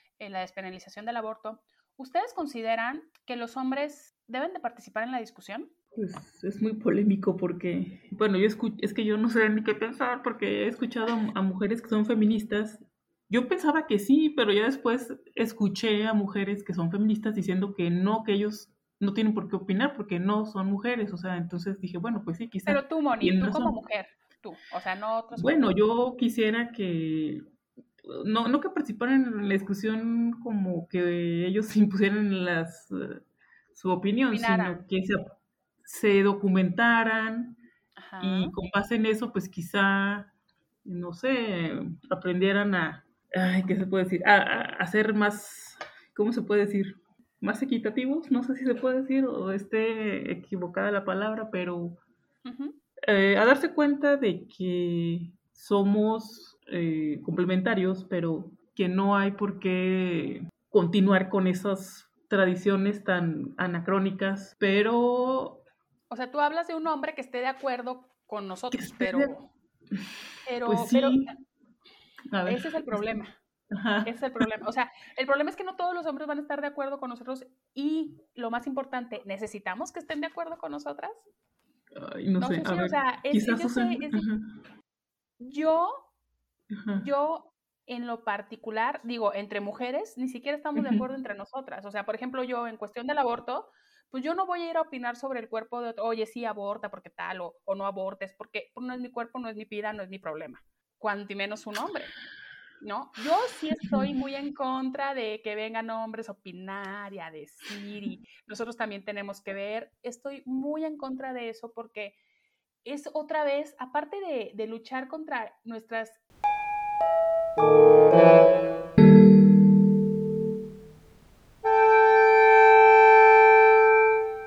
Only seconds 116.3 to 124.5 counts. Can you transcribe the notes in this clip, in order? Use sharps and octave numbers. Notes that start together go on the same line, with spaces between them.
G#5
E5
A#2 D#3 A4 G#5 D6
E3 F3 C5 C#5
D#3 G3 A#3 A4
A4 G5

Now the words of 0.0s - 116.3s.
eh, la despenalización del aborto. ¿Ustedes consideran que los hombres deben de participar en la discusión? Pues es muy polémico porque, bueno, yo es que yo no sé ni qué pensar porque he escuchado a, a, mujeres que son feministas. Yo pensaba que sí, pero ya después escuché a mujeres que son feministas diciendo que no, que ellos no tienen por qué opinar porque no son mujeres. O sea, entonces dije, bueno, pues sí, quizás. Pero tú, Moni, tú como mujer, tú, o sea, no otros. Bueno, yo quisiera que no, no que participaran en la discusión como que ellos impusieran las, uh, su opinión, Opinaran. sino que se, se documentaran Ajá. y con base en eso, pues quizá, no sé, aprendieran a, ay, ¿qué se puede decir? A, a, a ser más, ¿cómo se puede decir? Más equitativos, no sé si se puede decir o esté equivocada la palabra, pero uh -huh. eh, a darse cuenta de que somos eh, complementarios, pero que no hay por qué continuar con esas tradiciones tan anacrónicas, pero... O sea, tú hablas de un hombre que esté de acuerdo con nosotros, pero... De... Pero, pues sí. pero ese es el problema. Ajá. Ese es el problema. O sea, el problema es que no todos los hombres van a estar de acuerdo con nosotros y lo más importante, ¿necesitamos que estén de acuerdo con nosotras? Ay, no, no, sé, sé a si, ver, o sea, es, yo, sé, es, yo, Ajá. yo en lo particular, digo, entre mujeres, ni siquiera estamos de acuerdo entre nosotras. O sea, por ejemplo, yo en cuestión del aborto, pues yo no voy a ir a opinar sobre el cuerpo de otro, oye, sí, aborta porque tal, o, o no abortes, porque no es mi cuerpo, no es mi vida, no es mi problema. Cuanto menos un hombre, ¿no? Yo sí estoy muy en contra de que vengan hombres a opinar y a decir, y nosotros también tenemos que ver, estoy muy en contra de eso porque es otra vez, aparte de, de luchar contra nuestras